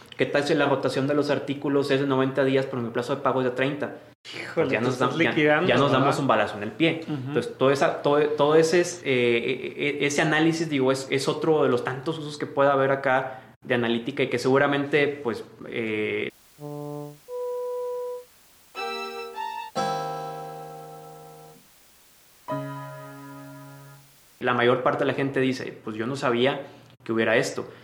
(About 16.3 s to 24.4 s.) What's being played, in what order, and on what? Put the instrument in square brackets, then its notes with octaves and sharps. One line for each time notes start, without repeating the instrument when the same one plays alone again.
[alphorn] D3
B4
[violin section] A#3 G4 E6
A5 A#5
[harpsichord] D#2 C4 E4
[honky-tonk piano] C#3 D#5 B5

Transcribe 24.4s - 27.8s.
la mayor parte de la gente dice, pues yo no sabía que hubiera esto.